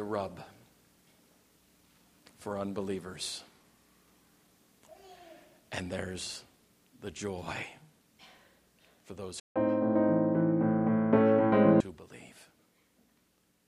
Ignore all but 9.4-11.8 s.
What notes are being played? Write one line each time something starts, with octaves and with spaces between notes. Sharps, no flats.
A2 C4 D#4
A2
C4 D#4
E3
E3
A2
A2
A2 A3 C#4
A2
G#3 C4
E3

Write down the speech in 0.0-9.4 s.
rub for unbelievers. And there's the joy for those